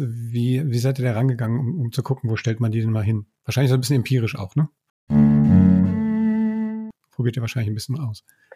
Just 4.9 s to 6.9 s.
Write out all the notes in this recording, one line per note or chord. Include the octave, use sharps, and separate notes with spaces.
D2
F#2
A3